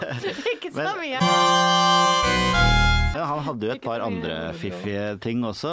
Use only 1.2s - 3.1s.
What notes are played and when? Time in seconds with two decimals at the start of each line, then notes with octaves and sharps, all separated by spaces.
1.21 F3 C5 D5 G5
2.23 B1 B3 C5
2.54 D#1 F5 G#5